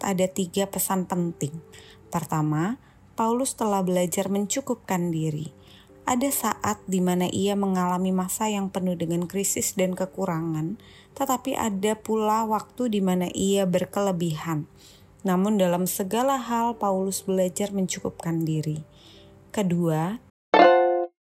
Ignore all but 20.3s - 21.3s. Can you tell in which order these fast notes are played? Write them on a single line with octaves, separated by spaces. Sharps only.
A4 A5 F4 F#5 C5